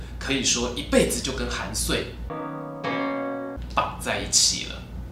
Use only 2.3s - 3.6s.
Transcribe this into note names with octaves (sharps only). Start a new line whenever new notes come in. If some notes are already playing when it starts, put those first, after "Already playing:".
Already playing: D#3 F#3 A#3 B3 C#4
B2 A#3 C#4